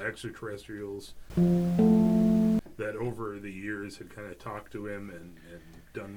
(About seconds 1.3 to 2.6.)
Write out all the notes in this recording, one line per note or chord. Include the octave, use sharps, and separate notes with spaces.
F3
A3